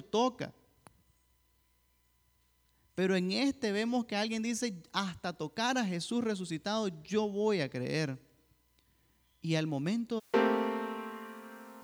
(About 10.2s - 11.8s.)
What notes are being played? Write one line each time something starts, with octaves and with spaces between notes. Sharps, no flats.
A3 A#3 C4 G4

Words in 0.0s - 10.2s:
toca. Pero en este vemos que alguien dice, hasta tocar a Jesús resucitado, yo voy a creer. Y al momento